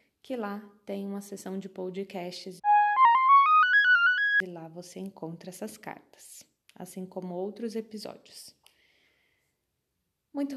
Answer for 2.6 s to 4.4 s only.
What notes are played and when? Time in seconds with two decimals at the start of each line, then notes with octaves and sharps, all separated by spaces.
2.64 G#5
2.96 C6
3.05 A#5
3.15 C6
3.29 C#6
3.46 D#6
3.63 F#6
3.73 G#6
3.85 F#6
3.95 F6
4.06 F#6
4.18 G#6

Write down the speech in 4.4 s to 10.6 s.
e lá você encontra essas cartas, assim como outros episódios. Muito